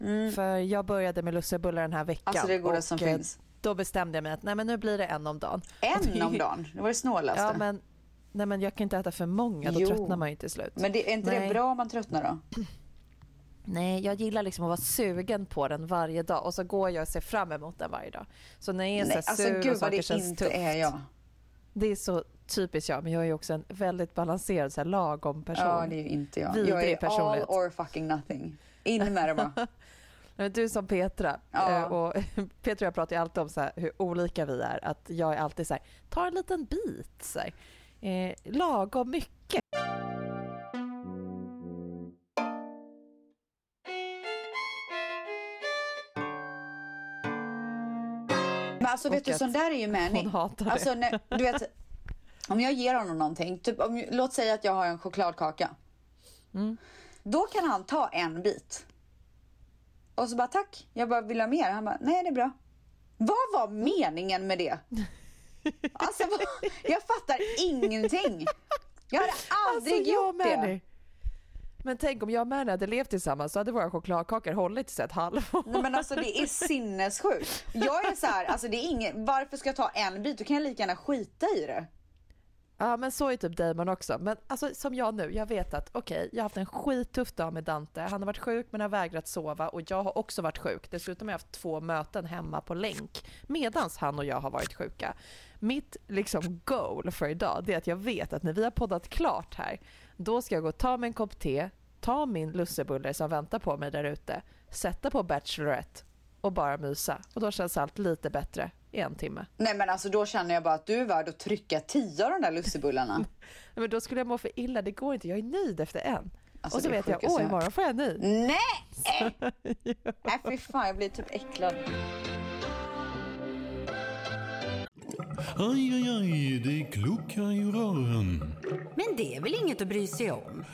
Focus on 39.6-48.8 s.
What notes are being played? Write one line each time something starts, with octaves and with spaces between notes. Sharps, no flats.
B1 D5 F5 G5
B3
F#2
F2
A#3 D4 D#5
F#4
A4 F5
C6 C#6
F4 E5
G#4
D5
D3 C#5 G5
D3 A#3 B4
C#3 F#3 C#4 D#4 G#4 C5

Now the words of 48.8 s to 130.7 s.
Men alltså vet Och du, sån där är ju Manny. Hon hatar det. Alltså, när, du vet, om jag ger honom någonting, typ, om, låt säga att jag har en chokladkaka. Mm. Då kan han ta en bit. Och så bara tack, jag bara vill ha mer. Han bara nej det är bra. Vad var meningen med det? Alltså vad, jag fattar ingenting. Jag hade aldrig Alltså, jag gjort det. dig. Men tänk om jag och Märna hade levt tillsammans så hade våra chokladkakor hållit i ett halvår. Nej men alltså det är sinnessjukt. Jag är så här, alltså det är ingen, varför ska jag ta en bit? Då kan jag lika gärna skita i det. Ja men så är typ Damon också. Men alltså som jag nu, jag vet att okej, jag har haft en skittuff dag med Dante. Han har varit sjuk men har vägrat sova och jag har också varit sjuk. Dessutom har jag haft två möten hemma på länk medans han och jag har varit sjuka. Mitt liksom goal för idag det är att jag vet att när vi har poddat klart här, då ska jag gå och ta mig en kopp te, ta min lussebulle som väntar på mig där ute, sätta på Bachelorette och bara mysa. Och då känns allt lite bättre i en timme. Nej men alltså då känner jag bara att du är värd att trycka tio av de där lussebullarna. Nej, Men då skulle jag må för illa, det går inte, jag är nöjd efter en. Alltså, och så vet jag, åh jag imorgon får jag en ny. Nej! Nej fy fan jag blir typ äcklad. Aj, aj, aj, det kluckar i rören. Men det är väl inget att bry sig om?